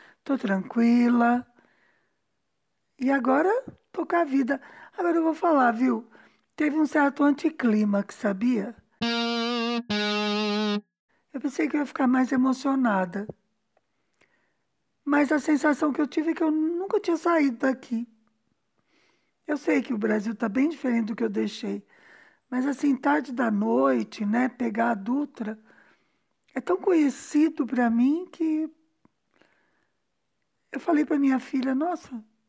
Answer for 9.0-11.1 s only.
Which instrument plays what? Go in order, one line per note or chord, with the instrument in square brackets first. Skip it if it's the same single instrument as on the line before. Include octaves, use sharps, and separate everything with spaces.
[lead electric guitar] A#3
G#3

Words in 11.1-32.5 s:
Eu pensei que eu ia ficar mais emocionada. Mas a sensação que eu tive é que eu nunca tinha saído daqui. Eu sei que o Brasil está bem diferente do que eu deixei, Mas assim, tarde da noite, né, pegar a Dutra, é tão conhecido para mim que eu falei para minha filha, nossa,